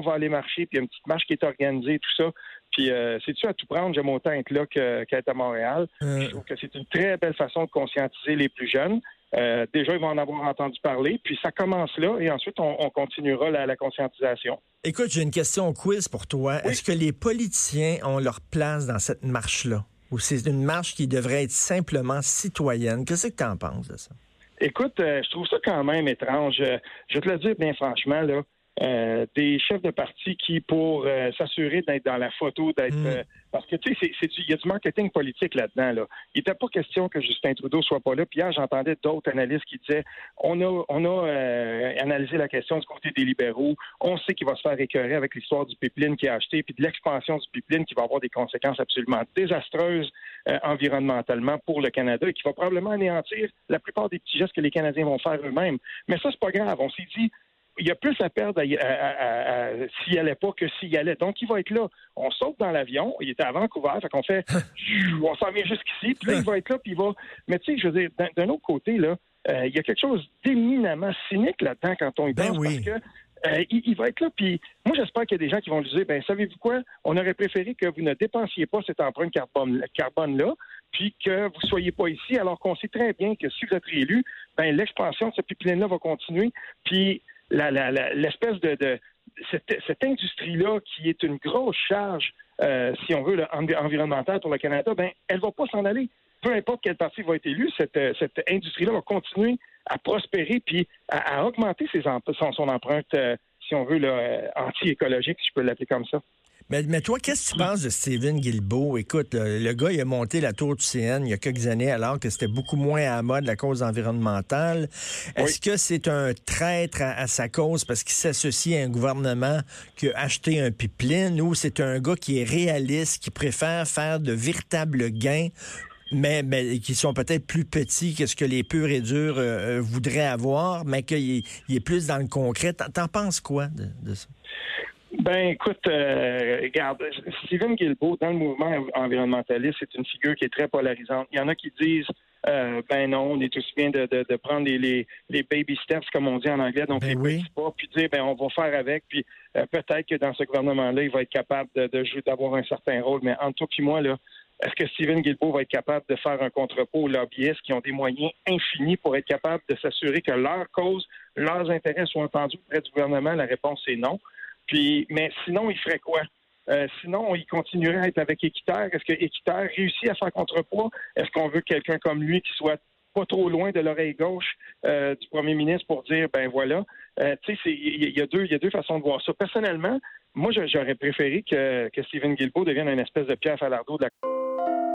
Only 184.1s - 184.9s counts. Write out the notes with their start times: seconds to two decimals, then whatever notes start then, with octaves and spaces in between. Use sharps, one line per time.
184.23 C4 E4 A4 C5 C6
184.58 F5
184.66 C4 E4 A4 E5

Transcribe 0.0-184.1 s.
va aller marcher, puis il y a une petite marche qui est organisée, tout ça. Puis euh, c'est-tu à tout prendre, j'aime autant être là qu'être à Montréal. Euh. Je trouve que c'est une très belle façon de conscientiser les plus jeunes. Euh, déjà, ils vont en avoir entendu parler, puis ça commence là, et ensuite, on, continuera la, conscientisation. Écoute, j'ai une question quiz pour toi. Est-ce que les politiciens ont leur place dans cette marche-là? Ou c'est une marche qui devrait être simplement citoyenne? Qu'est-ce que tu en penses de ça? Écoute, je trouve ça quand même étrange. je vais te le dire bien franchement, là. Euh, des chefs de parti qui, pour euh, s'assurer d'être dans la photo, d'être mm. euh, parce que tu sais, il y a du marketing politique là-dedans. Là. Il n'était pas question que Justin Trudeau soit pas là. Puis hier, j'entendais d'autres analystes qui disaient on a on a analysé la question du côté des libéraux. On sait qu'il va se faire écœurer avec l'histoire du pipeline qui a acheté, puis de l'expansion du pipeline qui va avoir des conséquences absolument désastreuses environnementalement pour le Canada et qui va probablement anéantir la plupart des petits gestes que les Canadiens vont faire eux-mêmes. Mais ça, c'est pas grave. On s'est dit il y a plus à perdre s'il allait pas que s'il allait. Donc, il va être là. On saute dans l'avion. Il était à Vancouver. Fait qu'on fait, on s'en vient jusqu'ici. Puis là, il va être là. Puis il va. Mais tu sais, je veux dire, d'un autre côté, là, euh, il y a quelque chose d'éminemment cynique là-dedans quand on y ben pense. Parce que euh, il, va être là. Puis moi, j'espère qu'il y a des gens qui vont lui dire, ben savez-vous quoi? On aurait préféré que vous ne dépensiez pas cette empreinte carbone, carbone-là puis que vous soyez pas ici, alors qu'on sait très bien que si vous êtes réélu, ben l'expansion de ce pipeline-là va continuer. Puis l'espèce de, de cette, industrie-là qui est une grosse charge, euh, si on veut, là, environnementale pour le Canada, ben, elle va pas s'en aller. Peu importe quel parti va être élu, cette, euh, cette industrie-là va continuer à prospérer puis à, augmenter ses son, son empreinte, euh, si on veut, anti-écologique, si je peux l'appeler comme ça. Mais, mais toi, qu'est-ce que tu penses de Steven Guilbeault? Écoute, le, gars, il a monté la tour du CN il y a quelques années alors que c'était beaucoup moins à la mode la cause environnementale. Est-ce que c'est un traître à, sa cause parce qu'il s'associe à un gouvernement qui a acheté un pipeline ou c'est un gars qui est réaliste, qui préfère faire de véritables gains mais, mais qui sont peut-être plus petits que ce que les purs et durs euh, euh, voudraient avoir, mais qu'il est plus dans le concret? T'en penses quoi de, de ça? Ben, écoute, euh, regarde, Stephen Guilbeault, dans le mouvement environnementaliste, c'est une figure qui est très polarisante. Il y en a qui disent euh, ben non, on est aussi bien de, de, de prendre les, les, les, baby steps, comme on dit en anglais, donc ben les pas, puis dire ben on va faire avec, puis euh, peut-être que dans ce gouvernement-là, il va être capable de, de jouer, d'avoir un certain rôle. Mais entre toi et moi, là, est-ce que Stephen Guilbeault va être capable de faire un contre-pot aux lobbyistes qui ont des moyens infinis pour être capable de s'assurer que leurs causes, leurs intérêts soient entendus auprès du gouvernement? La réponse est non. Puis, mais sinon, il ferait quoi? Euh, sinon, il continuerait à être avec Équiterre. Est-ce que réussit à faire contrepoids? Est-ce qu'on veut quelqu'un comme lui qui soit pas trop loin de l'oreille gauche euh, du premier ministre pour dire ben voilà. Euh, tu sais, il y, a deux, il y a deux façons de voir ça. Personnellement, moi, j'aurais préféré que, que Stephen Guilbeault devienne une espèce de pierre falardeau de la